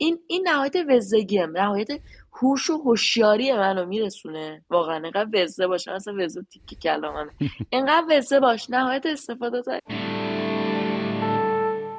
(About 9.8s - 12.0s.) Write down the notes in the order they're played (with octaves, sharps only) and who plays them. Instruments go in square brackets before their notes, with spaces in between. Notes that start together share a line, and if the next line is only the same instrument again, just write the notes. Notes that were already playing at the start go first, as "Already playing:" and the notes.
[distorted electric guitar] A2 D3 [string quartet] G3 A3 D4
[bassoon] A4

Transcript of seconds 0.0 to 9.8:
این این نهایت وزگیه. نهایت هوش و هوشیاری منو میرسونه. واقعا اینقدر وزه باشه اصلا وزه تیکی کلامه اینقدر وزه باش. نهایت استفاده تا